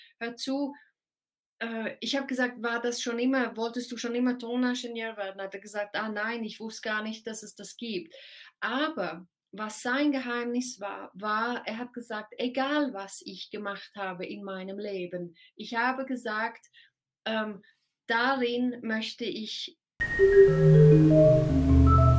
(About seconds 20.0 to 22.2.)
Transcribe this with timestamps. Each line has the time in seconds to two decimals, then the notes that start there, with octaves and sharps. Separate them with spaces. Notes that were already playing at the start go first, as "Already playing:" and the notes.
20.01 A#6
20.19 G4
20.33 G#6
20.48 D#3
20.74 A4
20.92 D#4
21.10 D#5
21.24 C3
21.49 D#2
21.70 B2
21.87 E6
21.98 E5